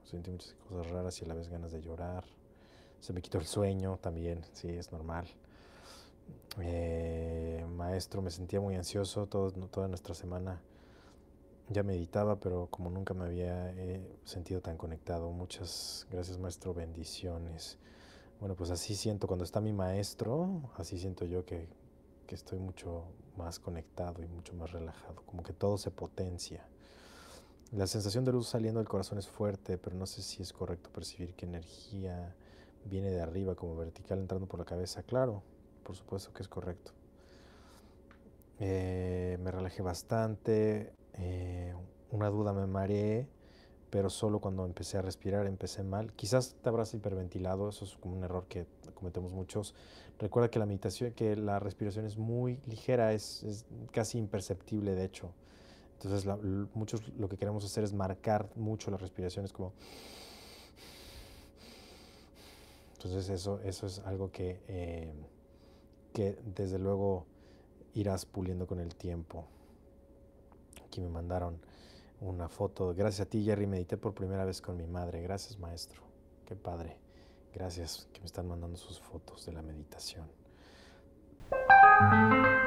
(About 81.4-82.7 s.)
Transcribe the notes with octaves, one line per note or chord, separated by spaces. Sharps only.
C5
G5
G#4
G#2
A3
C4
C5